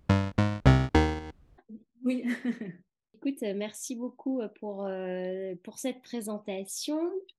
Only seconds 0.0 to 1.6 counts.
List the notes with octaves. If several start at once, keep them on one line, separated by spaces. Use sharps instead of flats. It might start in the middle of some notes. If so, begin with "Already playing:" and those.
G2
G#2
C2 C3
D#2 D#3